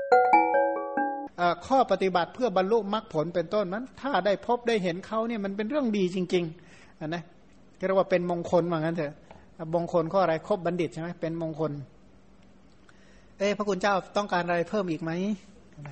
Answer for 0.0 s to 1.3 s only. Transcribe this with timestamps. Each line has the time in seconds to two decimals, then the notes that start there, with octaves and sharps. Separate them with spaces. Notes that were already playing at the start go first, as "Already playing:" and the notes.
Already playing: C#5
0.12 B4 F#5
0.25 F#5
0.33 E4 G#5
0.54 C#5
0.76 G#4
0.97 D4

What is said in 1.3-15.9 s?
ข้อปฏิบัติเพื่อบรรลุมรรคผลเป็นต้นนั้นถ้าได้พบได้เห็นเขาเนี่ยมันเป็นเรื่องดีจริงๆนะเรียกว่าเป็นมงคลว่างั้นเถอะมงคลข้ออะไรครบบัณฑิตใช่ไหมเป็นมงคลเอ้พระคุณเจ้าต้องการอะไรเพิ่มอีกไหม